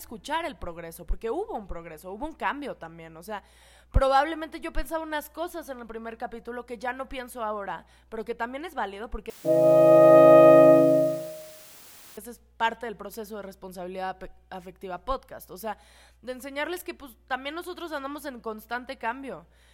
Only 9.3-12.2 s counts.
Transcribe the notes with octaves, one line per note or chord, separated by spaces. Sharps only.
C#3 E3 C#4 D#5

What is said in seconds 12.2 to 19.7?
ese es parte del proceso de responsabilidad afectiva podcast. O sea, de enseñarles que pues también nosotros andamos en constante cambio.